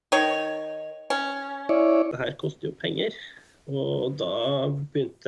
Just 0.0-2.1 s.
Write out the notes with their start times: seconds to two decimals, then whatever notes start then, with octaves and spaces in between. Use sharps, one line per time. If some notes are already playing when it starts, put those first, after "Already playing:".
0.12 D#3 C#5
1.10 C#4
1.69 E4 C#5 D5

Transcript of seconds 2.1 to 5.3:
Det her koster jo penger. Og da begynte